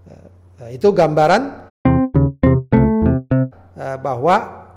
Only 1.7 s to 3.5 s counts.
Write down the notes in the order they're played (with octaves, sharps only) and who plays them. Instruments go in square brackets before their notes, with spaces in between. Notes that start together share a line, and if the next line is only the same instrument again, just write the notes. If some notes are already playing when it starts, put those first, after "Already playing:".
[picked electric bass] E2 C3 C4
D#2 C#3
E2 C3 C4
C#2 C3 A3
E2 C3
C3